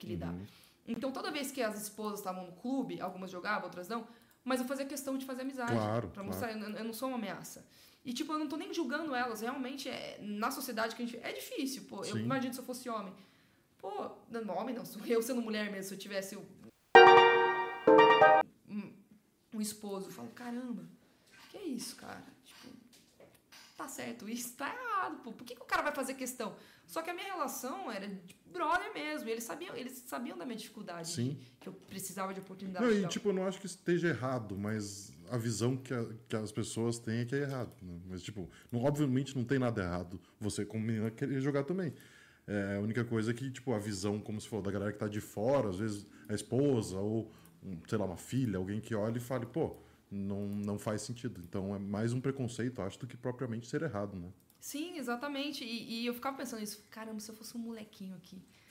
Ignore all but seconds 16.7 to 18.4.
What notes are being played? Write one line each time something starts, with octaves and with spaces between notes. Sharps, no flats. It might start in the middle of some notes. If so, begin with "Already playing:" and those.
F#4 A#4 G5 A#5
A#5 D6
A#5 D6
D#4 A4 C5
A#5 D6
A#5 D6
D#5 G5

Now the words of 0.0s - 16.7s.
que lidar. Então toda vez que as esposas estavam no clube, algumas jogavam, outras não, mas eu fazia questão de fazer amizade. Claro, Pra claro. mostrar, eu, eu não sou uma ameaça. E, tipo, eu não tô nem julgando elas. Realmente, é, na sociedade que a gente... É difícil, pô. Eu Sim. imagino se eu fosse homem. Pô, não, homem não. sou Eu sendo mulher mesmo, se eu tivesse um,